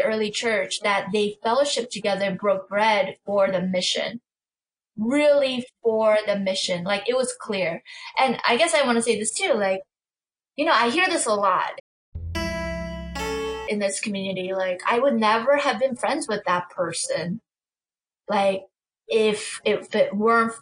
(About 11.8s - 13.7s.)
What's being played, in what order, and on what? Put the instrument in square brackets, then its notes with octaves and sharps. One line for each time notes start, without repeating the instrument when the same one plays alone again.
[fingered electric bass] E2
[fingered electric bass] C2 F3 G#3 [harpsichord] E4
[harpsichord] C#4 A4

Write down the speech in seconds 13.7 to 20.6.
in this community. Like, I would never have been friends with that person. Like, if, if it weren't